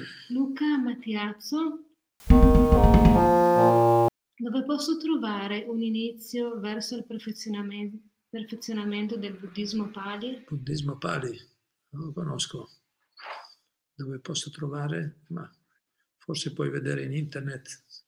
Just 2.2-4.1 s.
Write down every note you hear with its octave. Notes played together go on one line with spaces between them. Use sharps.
D#3 B3
C4
B3
G#2 B3
A#3
A3
A#3
F3
A#2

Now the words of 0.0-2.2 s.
Luca Mattiazzo,